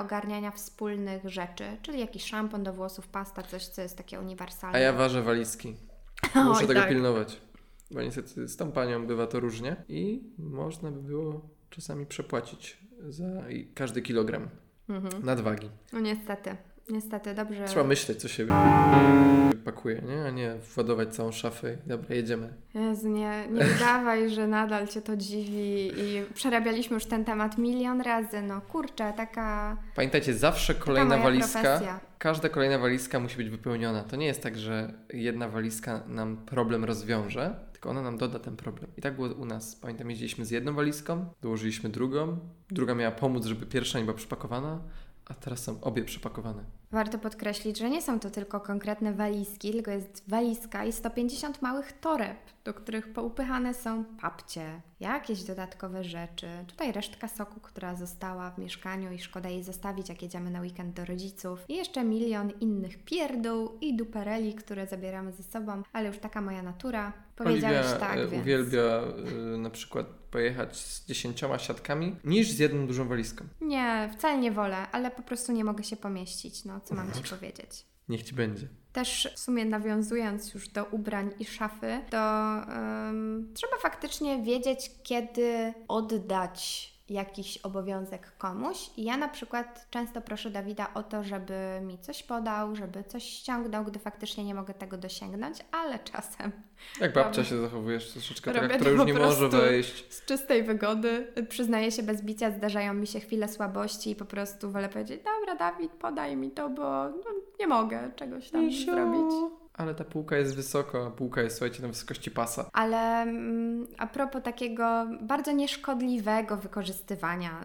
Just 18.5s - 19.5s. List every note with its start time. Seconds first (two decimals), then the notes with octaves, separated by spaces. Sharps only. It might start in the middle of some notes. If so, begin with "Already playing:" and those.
Already playing: E2 G2 D3
18.65 D3
18.92 C#3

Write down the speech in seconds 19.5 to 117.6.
pakuje, nie? a nie władować całą szafę i dobra, jedziemy. Jezu, nie, nie udawaj, że nadal Cię to dziwi i przerabialiśmy już ten temat milion razy. No kurczę, taka... Pamiętajcie, zawsze kolejna walizka, profesja. każda kolejna walizka musi być wypełniona. To nie jest tak, że jedna walizka nam problem rozwiąże, tylko ona nam doda ten problem. I tak było u nas. Pamiętam, jeździliśmy z jedną walizką, dołożyliśmy drugą, druga miała pomóc, żeby pierwsza nie była przepakowana, a teraz są obie przepakowane. Warto podkreślić, że nie są to tylko konkretne walizki, tylko jest walizka i 150 małych toreb, do których poupychane są papcie, jakieś dodatkowe rzeczy. Tutaj resztka soku, która została w mieszkaniu i szkoda jej zostawić, jak jedziemy na weekend do rodziców. I jeszcze milion innych pierdół i dupereli, które zabieramy ze sobą, ale już taka moja natura. Powiedziałeś Oliwia tak, e, więc... uwielbia e, na przykład pojechać z dziesięcioma siatkami niż z jedną dużą walizką. Nie, wcale nie wolę, ale po prostu nie mogę się pomieścić, no co mam Ci powiedzieć. Niech ci będzie. Też w sumie nawiązując już do ubrań i szafy, to em, trzeba faktycznie wiedzieć, kiedy oddać jakiś obowiązek komuś. I ja na przykład często proszę Dawida o to, żeby mi coś podał, żeby coś ściągnął, gdy faktycznie nie mogę tego dosięgnąć, ale czasem Jak babcia Robię- się zachowujesz troszeczkę taka, która już nie może wejść. z czystej wygody. Przyznaję się bez bicia, zdarzają mi się chwile słabości i po prostu wolę powiedzieć, dobra Dawid, podaj mi to, bo no, nie mogę czegoś tam Misiu. zrobić. Ale ta półka jest wysoko, a półka jest, słuchajcie, na wysokości pasa. Ale mm, a propos takiego bardzo nieszkodliwego wykorzystywania,